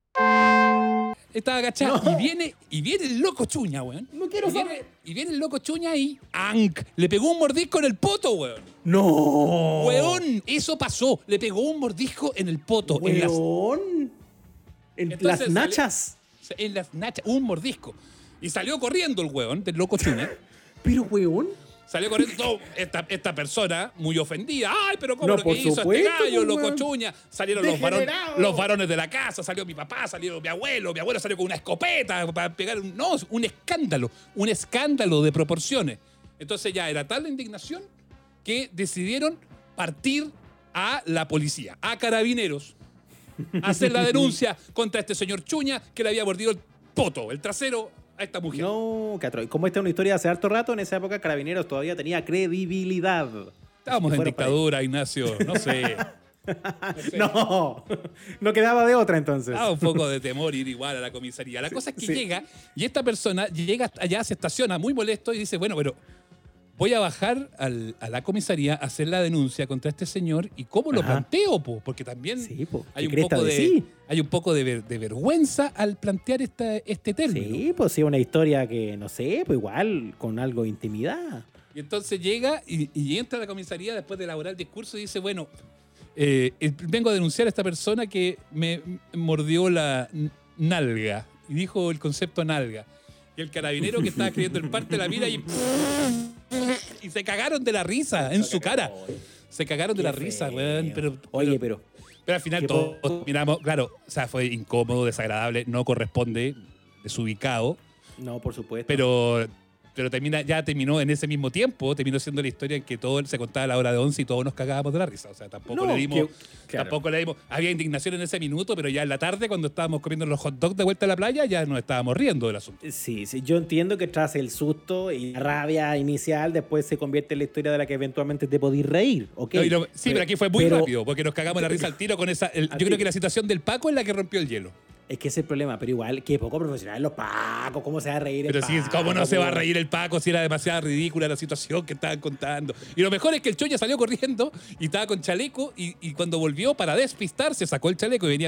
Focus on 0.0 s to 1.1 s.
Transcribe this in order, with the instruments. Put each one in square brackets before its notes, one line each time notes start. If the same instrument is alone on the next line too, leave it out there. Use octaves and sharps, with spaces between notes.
[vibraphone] A3 A4 F#5 [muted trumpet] C5